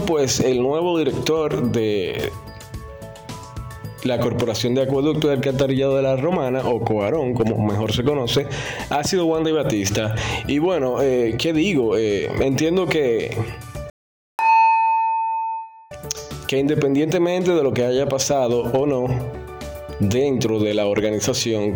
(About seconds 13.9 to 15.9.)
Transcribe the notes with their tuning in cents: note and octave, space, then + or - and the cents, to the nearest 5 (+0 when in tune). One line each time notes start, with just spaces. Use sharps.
A5 +35